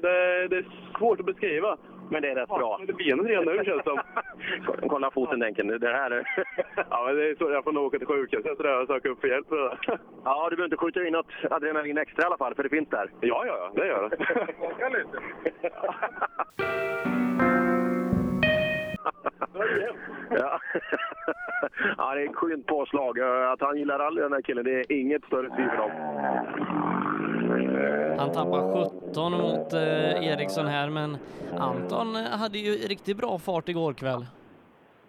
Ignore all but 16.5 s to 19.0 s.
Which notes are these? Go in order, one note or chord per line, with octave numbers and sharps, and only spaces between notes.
G4 A#4 E5
F#3 B3 D4
C4 F4
D#5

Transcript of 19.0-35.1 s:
ja. ja, det är ett skönt påslag. Att han gillar rally den här killen, det är inget större tvivel om. Han tappar 17 mot eh, Eriksson här, men Anton hade ju riktigt bra fart igår kväll.